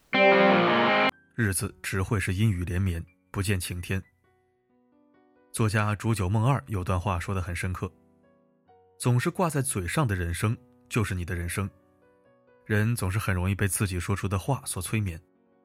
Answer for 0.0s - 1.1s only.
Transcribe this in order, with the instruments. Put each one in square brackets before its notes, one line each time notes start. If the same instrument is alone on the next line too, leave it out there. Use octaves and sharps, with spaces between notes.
[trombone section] G3 [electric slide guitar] C4
[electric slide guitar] F3
A#2
G#3
C4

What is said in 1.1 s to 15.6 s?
日子只会是阴雨连绵，不见晴天。作家煮酒梦二有段话说得很深刻：总是挂在嘴上的人生，就是你的人生。人总是很容易被自己说出的话所催眠，